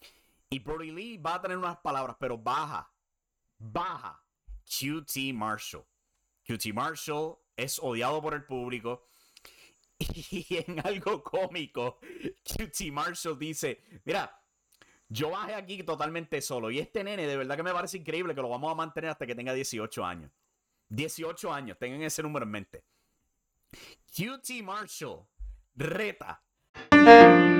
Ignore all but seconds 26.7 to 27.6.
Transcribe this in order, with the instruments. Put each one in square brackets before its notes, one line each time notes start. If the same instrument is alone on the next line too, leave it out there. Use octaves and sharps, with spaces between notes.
[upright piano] D4
[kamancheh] A#3
[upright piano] F3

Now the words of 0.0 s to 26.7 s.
Y Brody Lee va a tener unas palabras, pero baja, baja QT Marshall. QT Marshall es odiado por el público. Y en algo cómico, QT Marshall dice, mira, yo bajé aquí totalmente solo. Y este nene, de verdad que me parece increíble que lo vamos a mantener hasta que tenga 18 años. 18 años, tengan ese número en mente. QT Marshall reta